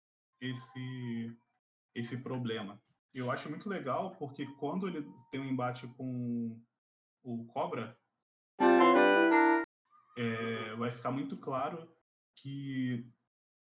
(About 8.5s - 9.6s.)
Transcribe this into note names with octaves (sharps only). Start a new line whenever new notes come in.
G3 C4 F4 A5
E3 C#5 F#5 C6
G3 D4 B4
E4
D4 A#4